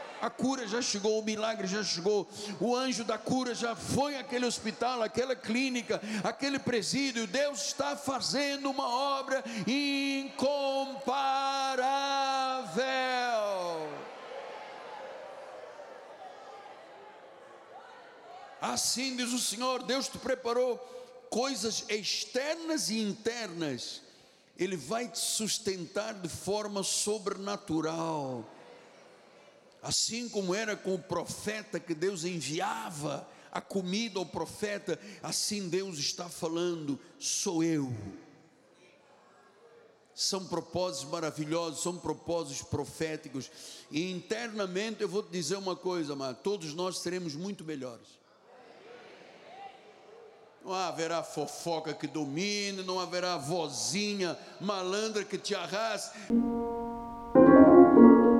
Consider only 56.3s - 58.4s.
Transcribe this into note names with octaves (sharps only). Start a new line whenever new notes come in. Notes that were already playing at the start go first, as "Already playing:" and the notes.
Already playing: A#3 C#4
C4
C#4
D#4
C#4 F4
A#3 C#4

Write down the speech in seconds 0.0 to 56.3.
a cura já chegou, o milagre já chegou, o anjo da cura já foi àquele hospital, aquela clínica, aquele presídio. Deus está fazendo uma obra incomparável. Assim diz o Senhor: Deus te preparou coisas externas e internas, Ele vai te sustentar de forma sobrenatural Assim como era com o profeta que Deus enviava a comida ao profeta, assim Deus está falando: sou eu. São propósitos maravilhosos, são propósitos proféticos, e internamente eu vou te dizer uma coisa, mas todos nós seremos muito melhores não haverá fofoca que domine, não haverá vozinha malandra que te arraste.